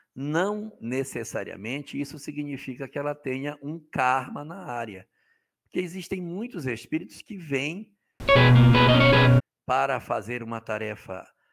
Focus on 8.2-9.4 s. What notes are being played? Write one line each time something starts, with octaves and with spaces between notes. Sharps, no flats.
C#5
B2 G#4 B4
A#3
B2 G#4 B4
D#5
C#4
C#5
B2 G#4 B4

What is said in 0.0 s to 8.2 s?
não necessariamente isso significa que ela tenha um karma na área. Porque existem muitos espíritos que vêm